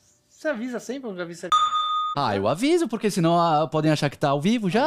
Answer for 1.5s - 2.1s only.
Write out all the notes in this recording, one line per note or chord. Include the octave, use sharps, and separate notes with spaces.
D#6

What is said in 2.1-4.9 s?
Ah, eu aviso, porque senão ah, podem achar que tá ao vivo já.